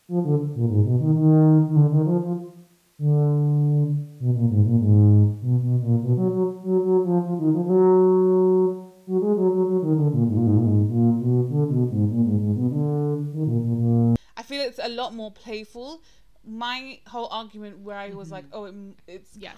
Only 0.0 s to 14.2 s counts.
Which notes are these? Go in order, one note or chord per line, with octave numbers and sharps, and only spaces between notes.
F3
D3
A#2
G#2
B2
D#3
D#3
D#3
D3
D#3
F3
F3
D3
B2
A#2
G#2
A#2
G#2
B2
B2
A#2
B2
F#3
F#3
F#3
F#3
F3
F3
D#3
F3
F3
F#3
F#3
G#3
F#3
F#3
F#3
D#3
D3
A#2
G#2
A#2
G#2
A#2
G#2
A#2
B2
D3
B2
G#2
A#2
G#2
G#2
B2
D3
D#3
A#2
A#2
A#2